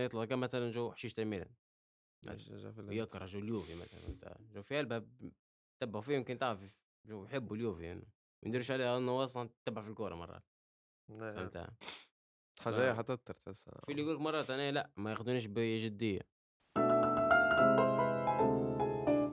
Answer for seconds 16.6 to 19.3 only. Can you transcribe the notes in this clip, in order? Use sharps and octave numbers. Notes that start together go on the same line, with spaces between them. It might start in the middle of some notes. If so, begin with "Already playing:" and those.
B2 A3 D4 E5 E6
E5 E6
E5 E6
E5 E6
F5 F6
F6
C3 G#3 C4 E4 E5 E6
C5 C6
B4 B5
G#5
D2 C3 G#3 C4 E4 A4 A5
G#4 G#5
D4 D5